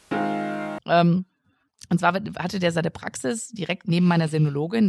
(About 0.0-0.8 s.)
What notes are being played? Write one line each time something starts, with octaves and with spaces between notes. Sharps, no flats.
D#3 G#3 C4 F4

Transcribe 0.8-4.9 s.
Ähm, und zwar hatte der seine Praxis direkt neben meiner Sinologin.